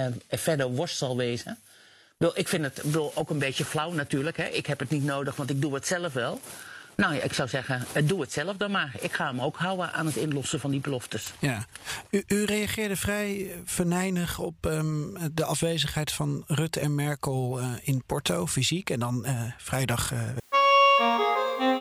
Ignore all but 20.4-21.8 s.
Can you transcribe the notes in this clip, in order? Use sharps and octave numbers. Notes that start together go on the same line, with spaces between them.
C#5
A#3
G#4
C5
C4